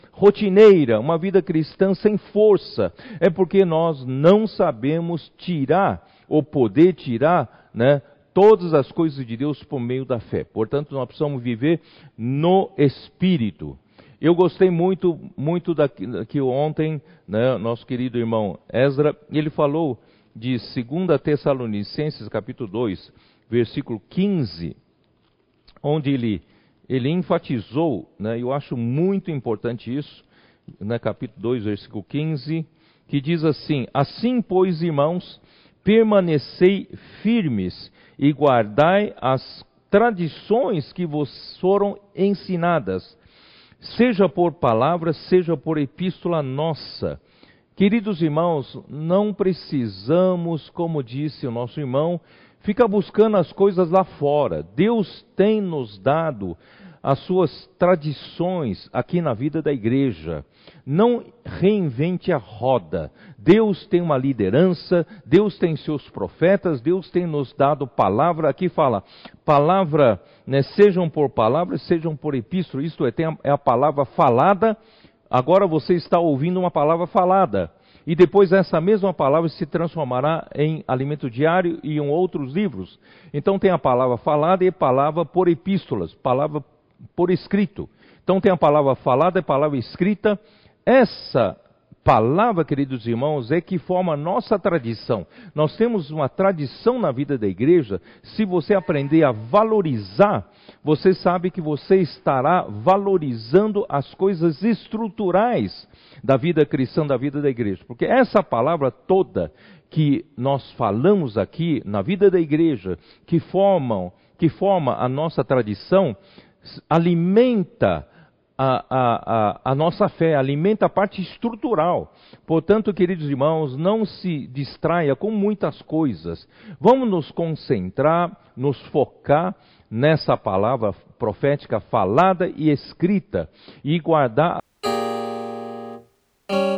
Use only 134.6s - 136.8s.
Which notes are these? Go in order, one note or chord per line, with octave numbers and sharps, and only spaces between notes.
A#2 G4 G#4
G3 C#4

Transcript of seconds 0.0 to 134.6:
rotineira, uma vida cristã sem força? É porque nós não sabemos tirar o poder, tirar né, todas as coisas de Deus por meio da fé. Portanto, nós precisamos viver no Espírito. Eu gostei muito, muito daqui, ontem, né, nosso querido irmão Ezra, ele falou de 2 Tessalonicenses capítulo 2, versículo 15, onde ele, ele enfatizou, né, eu acho muito importante isso, né, capítulo 2, versículo 15, que diz assim: Assim, pois, irmãos, permanecei firmes e guardai as tradições que vos foram ensinadas, seja por palavra, seja por epístola nossa. Queridos irmãos, não precisamos, como disse o nosso irmão, ficar buscando as coisas lá fora. Deus tem nos dado as suas tradições aqui na vida da igreja. Não reinvente a roda. Deus tem uma liderança, Deus tem seus profetas, Deus tem nos dado palavra. Aqui fala, palavra, né, sejam por palavras, sejam por epístola. Isto é, a, é a palavra falada. Agora você está ouvindo uma palavra falada e depois essa mesma palavra se transformará em alimento diário e em outros livros. Então tem a palavra falada e palavra por epístolas, palavra por escrito. Então tem a palavra falada e a palavra escrita. Essa palavra, queridos irmãos, é que forma a nossa tradição. Nós temos uma tradição na vida da igreja. Se você aprender a valorizar, você sabe que você estará valorizando as coisas estruturais da vida cristã, da vida da igreja. Porque essa palavra toda que nós falamos aqui na vida da igreja, que formam, que forma a nossa tradição, alimenta a, a, a, nossa fé, alimenta a parte estrutural. Portanto, queridos irmãos, não se distraia com muitas coisas. Vamos nos concentrar, nos focar nessa palavra profética falada e escrita e guardar